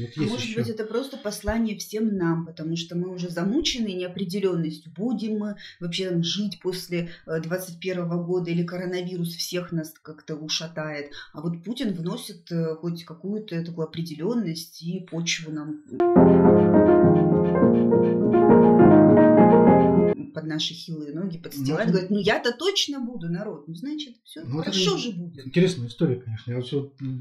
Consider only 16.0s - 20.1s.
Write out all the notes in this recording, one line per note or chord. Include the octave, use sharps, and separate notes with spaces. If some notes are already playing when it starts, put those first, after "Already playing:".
Already playing: F4
F2 C3 G#3
G#2 F3 G#3
F2 F3 G#3 D#4
F4
F2 D#3 G#3
F2 F3 G#3
C5
A#2 F3 G#3 A#4
A#2 F3 G#3 A#4
A#2 G#3
F4
G#4
A#2 F3 G#3 A#4
G#4
G#2 D#3 G#3 F4
D#4
A#2 G#3
D#4
A#2 F3 G#3 G#4
A#4
F2 C3 G#3 G#4
F3 G#3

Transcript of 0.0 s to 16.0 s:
Вот А может еще. быть, это просто послание всем нам, потому что мы уже замучены неопределенностью. Будем мы вообще там жить после э, 21 года или коронавирус всех нас как-то ушатает. А вот Путин вносит э, хоть какую-то такую определенность и почву нам